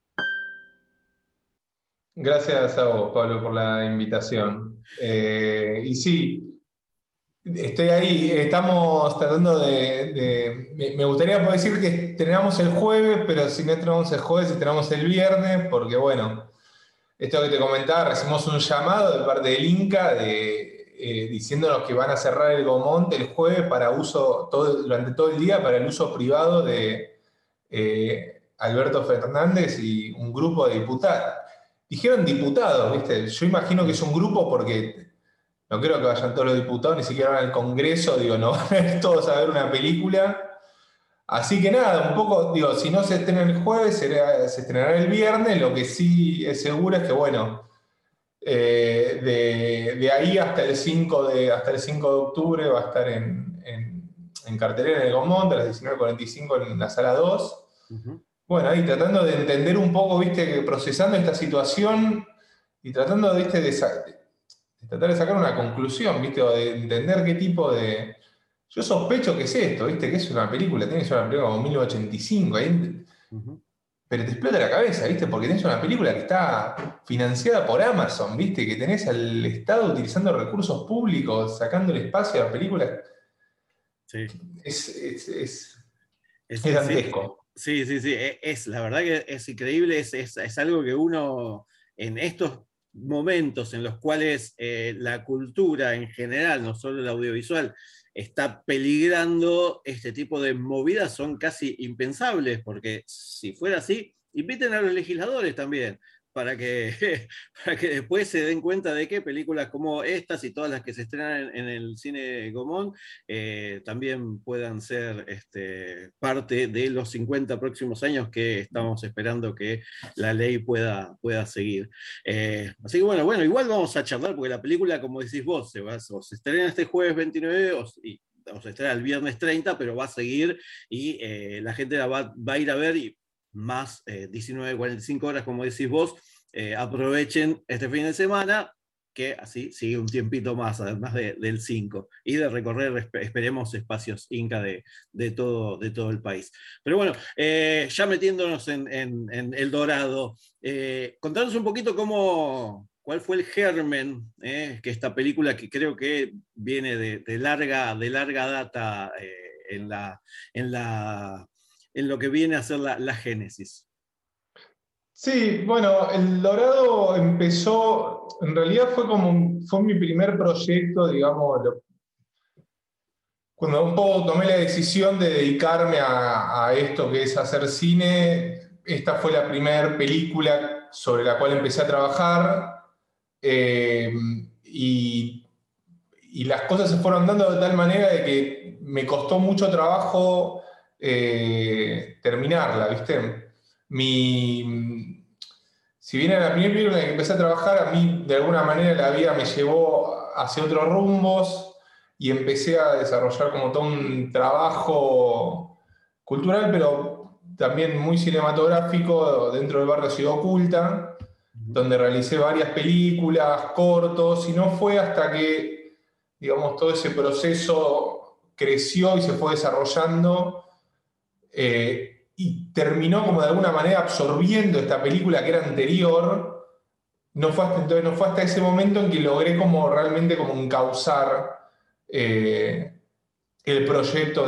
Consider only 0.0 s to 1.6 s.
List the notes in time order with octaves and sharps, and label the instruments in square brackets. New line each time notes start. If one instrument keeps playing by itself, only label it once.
[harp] G6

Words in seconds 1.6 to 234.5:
Gracias a vos, Pablo, por la invitación. y sí, Estoy ahí, estamos tratando de. me, gustaría poder decir que tenemos el jueves, pero si no tenemos el jueves, tenemos el viernes, porque bueno, esto que te comentaba, recibimos un llamado de parte del Inca de, eh, diciéndonos que van a cerrar el Gomonte el jueves para uso, durante todo el día, para el uso privado de eh, Alberto Fernández y un grupo de diputados. Dijeron diputados, ¿viste? Yo imagino que es un grupo porque no creo que vayan todos los diputados, ni siquiera van al Congreso, digo, no van a ir todos a ver una película. Así que nada, un poco, digo, si no se estrena el jueves, se estrenará el viernes. Lo que sí es seguro es que, bueno, eh, de, ahí hasta el, 5 de, hasta el 5 de octubre va a estar en, en, cartelera en el Gomont, a las 19.45 en la sala 2. Bueno, ahí tratando de entender un poco, viste, que procesando esta situación y tratando, viste, de tratar de sacar una conclusión, ¿viste? O de entender qué tipo de. Yo sospecho que es esto, ¿viste? Que es una película, tiene que ser una película como 1985, pero te explota la cabeza, ¿viste? Porque tenés una película que está financiada por Amazon, ¿viste? Que tenés al Estado utilizando recursos públicos, sacando el espacio a la película. Sí. Es, es, es, es, dantesco. Sí, sí, sí, e, es, la verdad que es increíble, es, es algo que uno en estos momentos en los cuales eh, la cultura en general, no solo el audiovisual, está peligrando este tipo de movidas son casi impensables, porque si fuera así, inviten a los legisladores también para que, para que después se den cuenta de que películas como estas y todas las que se estrenan en, el cine Gomón eh, también puedan ser este, parte de los 50 próximos años que estamos esperando que la ley pueda, pueda seguir. Eh, así que bueno, bueno, igual vamos a charlar porque la película, como decís vos, se, va, se estrena este jueves 29 o, y, o se estrena el viernes 30, pero va a seguir y eh, la gente la va, va a ir a ver y más eh, 19, 45 horas, como decís vos, eh, aprovechen este fin de semana, que así sigue un tiempito más, además del 5, y de recorrer, esperemos, espacios Inca de, todo, de todo el país. Pero bueno, eh, ya metiéndonos en, El Dorado, eh, contanos un poquito cómo, cuál fue el germen, que esta película que creo que viene de, larga, de larga data en, la, en la en lo que viene a ser la, génesis. Sí, bueno, El Dorado empezó, en realidad fue como, fue mi primer proyecto, digamos, cuando un poco tomé la decisión de dedicarme a, esto que es hacer cine, esta fue la primera película sobre la cual empecé a trabajar eh, y, y, las cosas se fueron dando de tal manera de que me costó mucho trabajo eh, terminarla, ¿viste? Mi, si bien era la primera película en la que empecé a trabajar, a mí de alguna manera la vida me llevó hacia otros rumbos y empecé a desarrollar como todo un trabajo cultural, pero también muy cinematográfico dentro del barrio Ciudad Oculta, donde realicé varias películas, cortos, y no fue hasta que, digamos, todo ese proceso creció y se fue desarrollando eh, y terminó como de alguna manera absorbiendo esta película que era anterior, no fue hasta, entonces, no fue hasta ese momento en que logré como realmente como encauzar eh, el proyecto